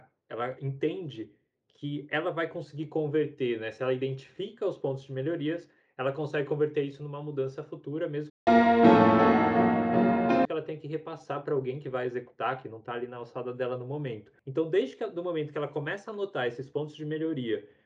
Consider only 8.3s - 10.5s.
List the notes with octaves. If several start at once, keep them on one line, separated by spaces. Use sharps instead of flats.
A#3 F4 A#4
A2 F3 A3 C#4 A4
A#3 D#4 F#4 A4 C#5
F3 A#3 D#4
C#3 F#3 A#3 F4
C4 F4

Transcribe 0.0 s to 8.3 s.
ela entende que ela vai conseguir converter, né? Se ela identifica os pontos de melhorias, ela consegue converter isso numa mudança futura, mesmo